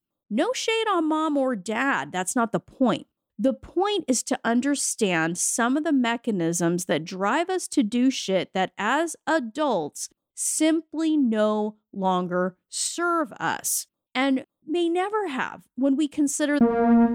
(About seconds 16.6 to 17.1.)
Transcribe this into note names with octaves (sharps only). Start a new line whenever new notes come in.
A#3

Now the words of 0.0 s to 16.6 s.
No shade on mom or dad, that's not the point. The point is to understand some of the mechanisms that drive us to do shit that as adults simply no longer serve us and may never have when we consider